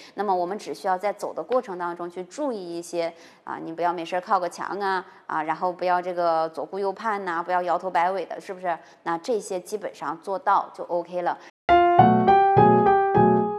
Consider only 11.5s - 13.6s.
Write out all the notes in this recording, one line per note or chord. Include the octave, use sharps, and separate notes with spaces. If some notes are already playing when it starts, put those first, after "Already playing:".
F4 F5
B2 F#3 A3 F#4 F#5
G4 G5
B2 F#3 A3 G#4 G#5
G4 G5
B2 F#3 A3 G#4 G#5